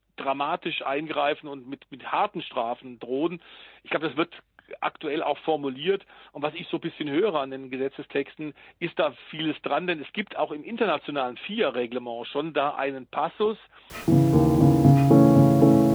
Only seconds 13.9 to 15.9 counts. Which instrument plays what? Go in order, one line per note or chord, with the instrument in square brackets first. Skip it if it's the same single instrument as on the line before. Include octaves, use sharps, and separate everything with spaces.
[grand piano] C#3 E3
D#2
C#3 E3
C#3
E3 A3 C#4
C#3
E3 A3 C#4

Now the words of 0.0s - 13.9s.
dramatisch eingreifen und mit, mit harten Strafen drohen. Ich glaube, das wird aktuell auch formuliert. Und was ich so ein bisschen höre an den Gesetzestexten, ist da vieles dran, denn es gibt auch im internationalen FIA-Reglement schon da einen Passus,